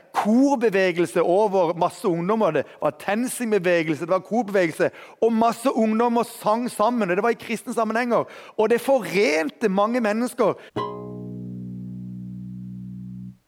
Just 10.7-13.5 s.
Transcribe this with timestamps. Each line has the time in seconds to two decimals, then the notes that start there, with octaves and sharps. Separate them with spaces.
10.76 B1 G#4 B5 C6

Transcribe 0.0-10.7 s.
korbevegelse over masse ungdommer. Det var TenSing-bevegelse, det var korbevegelse, og masse ungdommer sang sammen. og Det var i kristne sammenhenger. Og det forente mange mennesker.